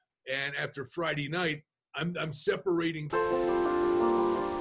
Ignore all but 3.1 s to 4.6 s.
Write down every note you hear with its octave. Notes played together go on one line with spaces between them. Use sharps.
F3 A4 C5
C4 F4
G3
D4 F4
G3
A#3 D4
G3
D4 F4